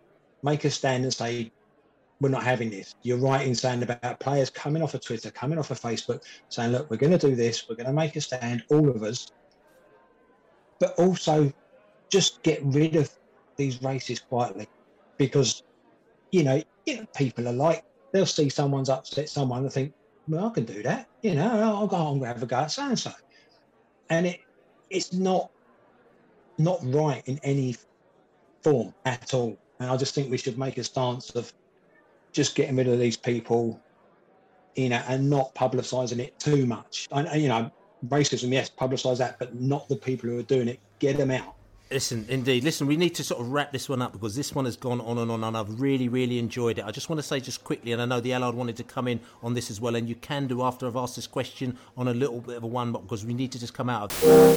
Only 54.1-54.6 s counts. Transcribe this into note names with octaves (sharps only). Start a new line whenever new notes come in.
E3 G3 C4 G4 A#4